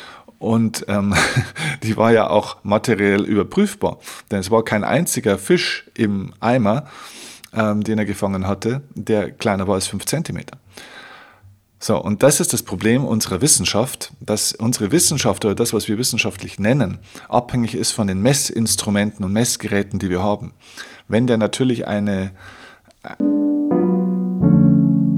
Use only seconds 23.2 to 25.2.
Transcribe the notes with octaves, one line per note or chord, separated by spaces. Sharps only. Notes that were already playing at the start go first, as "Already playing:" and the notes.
Already playing: G#3 B3 D4
F#3 B3 F4
F2 D3 F3 A3 C#4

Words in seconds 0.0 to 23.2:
Und ähm, die war ja auch materiell überprüfbar, denn es war kein einziger Fisch im Eimer, ähm, den er gefangen hatte, der kleiner war als fünf Zentimeter. So, und das ist das Problem unserer Wissenschaft, dass unsere Wissenschaft oder das, was wir wissenschaftlich nennen, abhängig ist von den Messinstrumenten und Messgeräten, die wir haben. Wenn der natürlich eine,